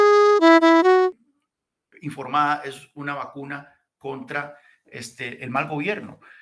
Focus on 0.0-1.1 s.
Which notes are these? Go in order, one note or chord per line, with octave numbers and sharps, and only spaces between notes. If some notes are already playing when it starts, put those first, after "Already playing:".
Already playing: G#4
E4
E4
F#4